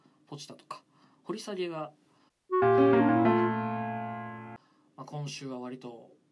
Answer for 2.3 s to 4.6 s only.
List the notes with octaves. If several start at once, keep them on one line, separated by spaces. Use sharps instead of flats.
F#4
A#2 G4
C#4
A#3
D4
A#2 D#4
E4
A3 F4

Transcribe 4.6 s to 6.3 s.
まあ、今週は割と